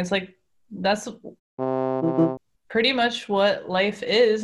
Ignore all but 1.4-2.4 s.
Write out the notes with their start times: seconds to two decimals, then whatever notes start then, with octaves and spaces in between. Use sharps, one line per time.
1.59 C3
2.02 C3 E3
2.18 E3